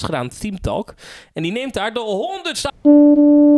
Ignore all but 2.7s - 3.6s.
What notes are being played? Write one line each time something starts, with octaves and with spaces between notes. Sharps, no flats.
D4
D4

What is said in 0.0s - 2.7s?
gedaan, Team Talk. En die neemt daar de honderdste